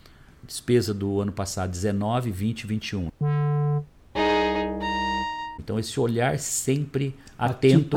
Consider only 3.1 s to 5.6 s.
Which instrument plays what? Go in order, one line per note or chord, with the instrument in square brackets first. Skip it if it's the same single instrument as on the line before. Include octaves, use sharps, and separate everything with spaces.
[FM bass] D3
[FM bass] C2 [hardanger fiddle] D#4 G#4
[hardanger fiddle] A#5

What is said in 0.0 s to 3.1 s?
a despesa do ano passado, 19, 20, 21?